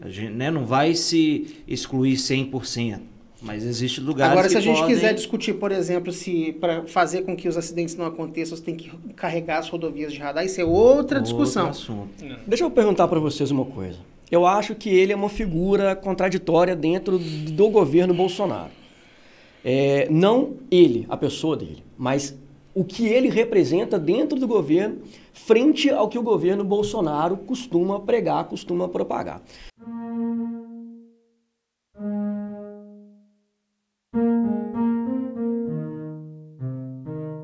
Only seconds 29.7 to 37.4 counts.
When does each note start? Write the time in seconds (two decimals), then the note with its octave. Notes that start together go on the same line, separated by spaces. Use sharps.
29.82 A#3
31.98 G#3
34.14 A#3
34.44 G#3
34.75 A#3
35.06 C4
35.37 A#3
35.67 D#3
36.60 C3
37.06 D#3